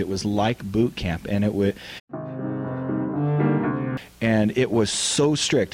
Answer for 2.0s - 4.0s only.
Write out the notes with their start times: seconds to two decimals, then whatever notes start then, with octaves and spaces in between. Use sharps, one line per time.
2.13 G#1 C3
2.39 G#2 G3
2.64 F1
2.89 D#2 D#3 G3
3.13 G2 D3
3.38 D#3 G3 A#3
3.63 D2 C3